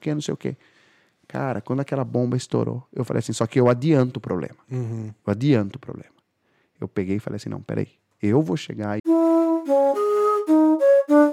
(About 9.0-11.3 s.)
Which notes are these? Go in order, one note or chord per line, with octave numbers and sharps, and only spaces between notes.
E4
C#4
G#4
D#4
C#5
D4